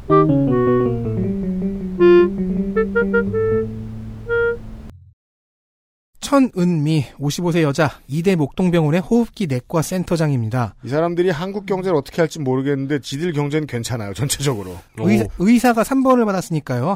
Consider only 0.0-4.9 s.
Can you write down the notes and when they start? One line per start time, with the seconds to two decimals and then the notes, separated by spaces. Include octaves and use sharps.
0.10 D#3 D#4 G4
0.29 C#3 C#4
0.47 B2 B3 F#4
0.67 B2 B3
0.80 B3
0.86 A#2 A#3
1.05 A2 A3
1.17 F#3
1.24 G3
1.43 F#3
1.62 G3
1.76 G3
1.81 F#3
2.00 F#3 F4
2.19 G3
2.38 F#3
2.50 G#3
2.57 G3
2.76 G3 A4
2.95 A#4
3.02 G3
3.14 A#4
3.27 G#2 G#3
3.33 A4
3.52 A2 A3
4.28 A#4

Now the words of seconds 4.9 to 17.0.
천은미 55세 여자 이대 목동병원의 호흡기 내과 센터장입니다. 이 사람들이 한국 경제를 어떻게 할지 모르겠는데 지들 경제는 괜찮아요. 전체적으로. 의사, 의사가 3번을 받았으니까요.